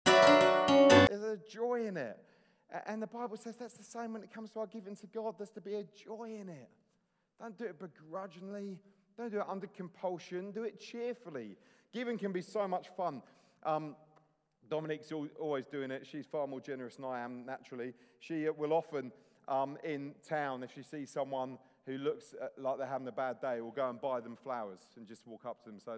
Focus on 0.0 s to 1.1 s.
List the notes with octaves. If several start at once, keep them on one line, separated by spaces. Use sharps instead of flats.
F#3 F#4 B4 D5 E5
D4 A#4
F#4
C#4
G2 B3 F#4 A5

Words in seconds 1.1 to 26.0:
There's a joy in it. And the Bible says that's the same when it comes to our giving to God. There's to be a joy in it. Don't do it begrudgingly. Don't do it under compulsion. Do it cheerfully. Giving can be so much fun. Um, Dominique's always doing it. She's far more generous than I am, naturally. She will often, um, in town, if she sees someone who looks uh, like they're having a bad day, will go and buy them flowers and just walk up to them and say,